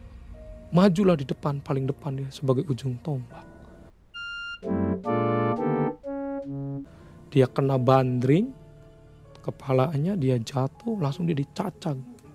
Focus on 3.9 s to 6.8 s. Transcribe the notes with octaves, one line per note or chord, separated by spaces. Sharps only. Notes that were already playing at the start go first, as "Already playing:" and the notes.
F6
F#2 G3 A3 C4 E4
A#2 G#3 D4 F4 A4 D5
D3 D#3 A#3 B3 G4 A4
C#4
C#3